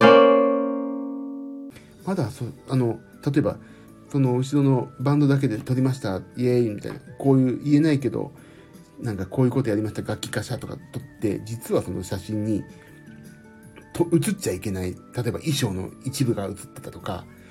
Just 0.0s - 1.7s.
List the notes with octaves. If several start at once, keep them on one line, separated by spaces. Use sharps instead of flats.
A#3 C#4 C5 D5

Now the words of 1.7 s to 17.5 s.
まだ、そ、あの、例えば、その後ろのバンドだけで撮りました、イエーイみたいな、こういう言えないけど、なんかこういうことやりました、楽器化したとか撮って、実はその写真に、と、映っちゃいけない。例えば衣装の一部が映ってたとか、